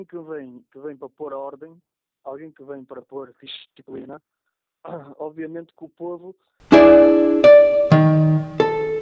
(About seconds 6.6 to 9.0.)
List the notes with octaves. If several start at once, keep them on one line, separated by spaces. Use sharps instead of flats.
D4 E4 G#4 D5
D5
D#3
A4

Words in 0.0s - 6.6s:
que vem, que vem para pôr ordem alguém que vem para pôr disciplina, obviamente que o povo,